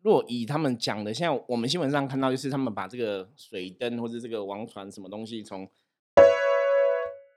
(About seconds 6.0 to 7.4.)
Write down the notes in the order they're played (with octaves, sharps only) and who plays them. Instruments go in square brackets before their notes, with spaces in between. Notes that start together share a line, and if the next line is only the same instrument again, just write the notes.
[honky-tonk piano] B4 C#5 E5